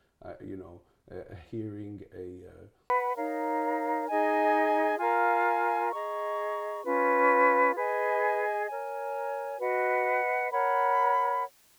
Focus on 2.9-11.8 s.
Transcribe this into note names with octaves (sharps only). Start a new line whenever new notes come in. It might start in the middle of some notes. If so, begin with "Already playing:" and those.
Already playing: B4 F#5 B5
D#4 A#4 C#5 F5
D#4 G#4 D#5 G#5
F4 A#4 F5 G#5
G#4 D#5 A#5 C#6
C#4 F4 B4
G#4 B4 D#5 G#5
A#4 C#5 G#5
F#4 B4 D#5 F#5
A#4 C#5 F#5 B5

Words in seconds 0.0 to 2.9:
uh, you know, hearing a uh,